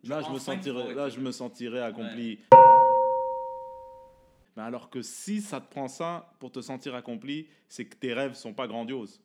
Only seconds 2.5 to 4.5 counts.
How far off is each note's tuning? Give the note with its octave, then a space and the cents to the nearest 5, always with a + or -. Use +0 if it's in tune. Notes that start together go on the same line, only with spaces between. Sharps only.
C5 +0 A#5 +0